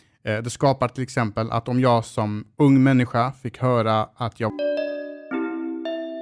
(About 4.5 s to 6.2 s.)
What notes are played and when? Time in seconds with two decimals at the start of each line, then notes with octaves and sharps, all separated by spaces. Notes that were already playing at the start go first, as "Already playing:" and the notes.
Already playing: D4 F#4
4.59 D5
4.77 D#5
5.31 C4 E4 G4
5.85 E5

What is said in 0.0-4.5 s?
Eh, det skapar till exempel att om jag som ung människa fick höra att jag